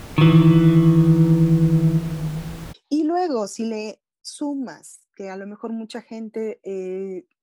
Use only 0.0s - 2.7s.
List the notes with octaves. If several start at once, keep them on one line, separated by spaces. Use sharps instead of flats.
D#3 E3